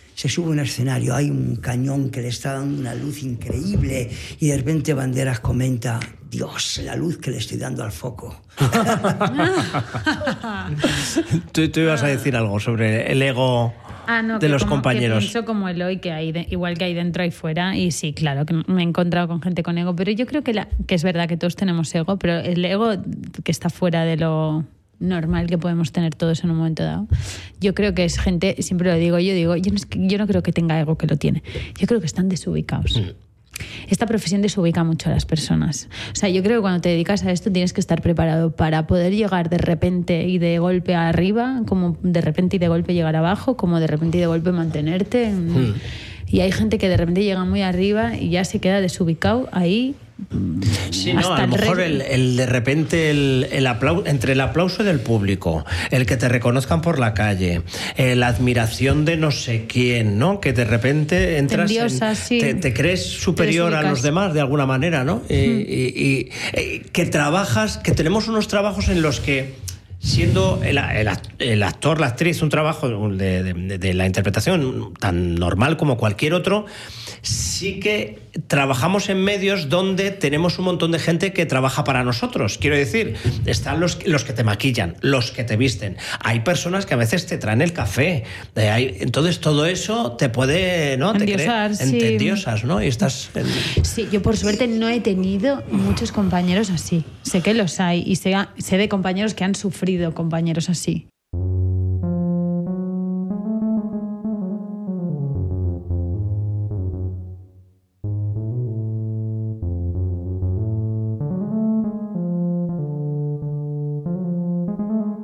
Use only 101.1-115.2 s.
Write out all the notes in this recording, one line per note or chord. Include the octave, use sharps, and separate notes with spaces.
F2
F#2
F3
F#3
G#3
A3
A3
G#3
G#3
A3
G#3
F#3
G#3
F#3
F3
D3
C#3
F#2
F#2
F2
F2
G#2
G#2
F#2
F#2
G#2
A2
B2
A2
F2
F#2
F2
F#2
F#2
A2
D3
F#3
G#3
A3
G#3
F3
F3
D3
D3
F3
F#3
F3
G#3
G#3
A3
G#3